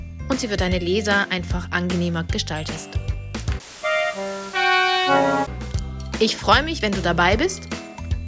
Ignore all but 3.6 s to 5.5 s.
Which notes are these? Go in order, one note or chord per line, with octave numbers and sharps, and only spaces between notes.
D#5 F5 D6
G3
F#4 G5
F2 C#3 C#4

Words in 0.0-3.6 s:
und sie für deine Leser einfach angenehmer gestaltest.